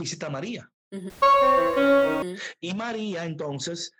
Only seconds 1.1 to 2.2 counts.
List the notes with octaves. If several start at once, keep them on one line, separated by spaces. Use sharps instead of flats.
C#5
C4
E3
C#4
D#3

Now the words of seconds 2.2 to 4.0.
Y María entonces